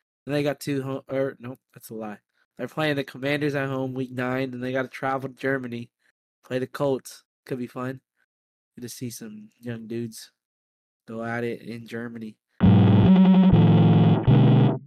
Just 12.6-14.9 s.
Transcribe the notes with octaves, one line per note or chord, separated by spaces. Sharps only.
G#2 B2 F#3 G#3
F#3 G3
A2 D#3 F3
B2 D3 G#3